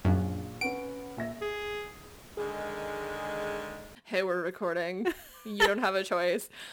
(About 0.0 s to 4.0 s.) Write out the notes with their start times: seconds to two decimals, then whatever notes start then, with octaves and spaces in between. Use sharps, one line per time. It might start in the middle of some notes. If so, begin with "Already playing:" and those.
0.05 A#1 F#2 D4 F5
0.61 C#4 B4 F#5 D7
1.17 A#2 E5 A#6
1.42 G#4
2.37 D3 D#3 G#3 G#4